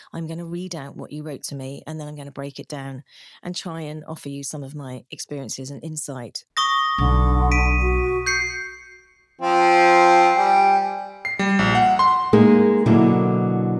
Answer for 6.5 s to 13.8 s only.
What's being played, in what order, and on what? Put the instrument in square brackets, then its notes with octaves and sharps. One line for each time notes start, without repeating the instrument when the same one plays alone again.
[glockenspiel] C#6 D#6 A#6
[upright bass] B1 [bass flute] D3
[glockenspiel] B6 D7 D#7
[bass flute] F#4
[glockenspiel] G6 C7 C#7
[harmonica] F3 C4 F4
G3 G5 G#5
[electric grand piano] C7
G3
A#1
F#5
C6
[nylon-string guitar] G#3 A#3 D#4 G#4
B2 D3 F#3 A#3 E4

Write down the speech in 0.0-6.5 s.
I'm going to read out what you wrote to me and then I'm going to break it down and try and offer you some of my experiences and insight.